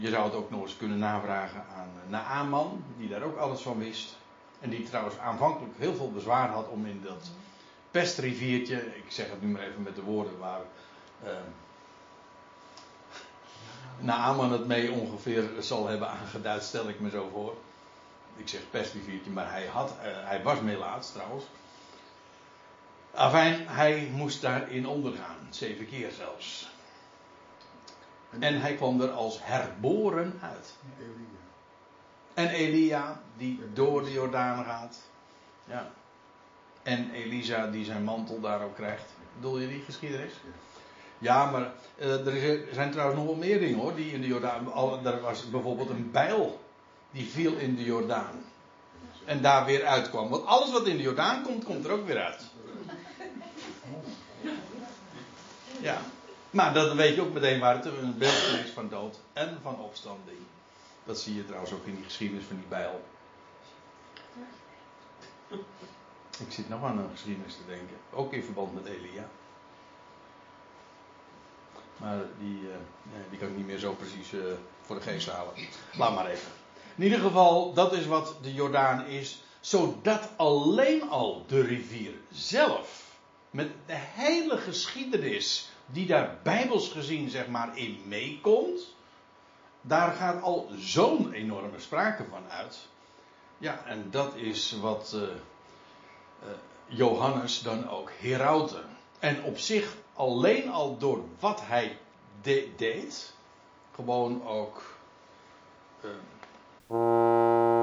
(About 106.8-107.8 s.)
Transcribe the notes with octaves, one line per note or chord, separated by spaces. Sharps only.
A#2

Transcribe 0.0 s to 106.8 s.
je zou het ook nog eens kunnen navragen aan uh, Naaman, die daar ook alles van wist. En die trouwens aanvankelijk heel veel bezwaar had om in dat pestriviertje, ik zeg het nu maar even met de woorden waar uh, Naaman het mee ongeveer zal hebben aangeduid, stel ik me zo voor. Ik zeg pestriviertje, maar hij, had, hij was melaats trouwens. Afijn, hij moest daarin ondergaan, zeven keer zelfs. En hij kwam er als herboren uit. En Elia, die door de Jordaan gaat. Ja. En Elisa, die zijn mantel daarop krijgt. Bedoel je die geschiedenis? Ja, maar uh, er zijn trouwens nog wel meer dingen hoor, die in de Jordaan. Al, er was bijvoorbeeld een bijl, die viel in de Jordaan. En daar weer uitkwam. Want alles wat in de Jordaan komt, komt er ook weer uit. Ja. Maar dan weet je ook meteen waar het een beeld is van dood en van opstanding. Dat zie je trouwens ook in die geschiedenis van die bijl. Ik zit nog aan een geschiedenis te denken. Ook in verband met Elia. Maar die, uh, die kan ik niet meer zo precies uh, voor de geest halen. Laat maar even. In ieder geval, dat is wat de Jordaan is. Zodat alleen al de rivier zelf, met de hele geschiedenis die daar bijbels gezien zeg maar in meekomt, daar gaat al zo'n enorme sprake van uit. Ja, en dat is wat uh, uh, Johannes dan ook herauten. En op zich alleen al door wat hij de deed, gewoon ook, uh,